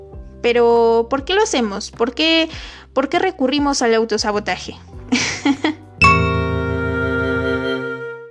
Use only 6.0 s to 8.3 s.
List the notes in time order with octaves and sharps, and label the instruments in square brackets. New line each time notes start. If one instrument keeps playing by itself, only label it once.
[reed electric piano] E2 A2 [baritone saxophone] C3 [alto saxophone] A#4 [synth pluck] C#6 E7